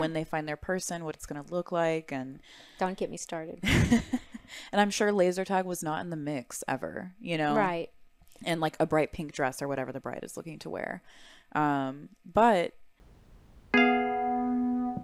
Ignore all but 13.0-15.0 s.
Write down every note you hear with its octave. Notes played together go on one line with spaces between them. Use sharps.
B3 G#4 F5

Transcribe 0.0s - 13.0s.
when they find their person, what it's going to look like, and Don't get me started. and I'm sure laser tag was not in the mix ever. You know, right. and like a bright pink dress or whatever the bride is looking to wear. Um, but